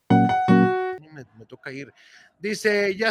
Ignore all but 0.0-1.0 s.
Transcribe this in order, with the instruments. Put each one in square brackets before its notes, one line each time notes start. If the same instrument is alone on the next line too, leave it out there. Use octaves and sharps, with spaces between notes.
[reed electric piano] A#2 F#3 A#3 C#4 [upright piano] F#5
[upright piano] F#5
[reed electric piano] A#2 F#3 A#3 C#4 [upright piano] F#4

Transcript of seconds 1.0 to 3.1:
año me, toca ir. Dice, ya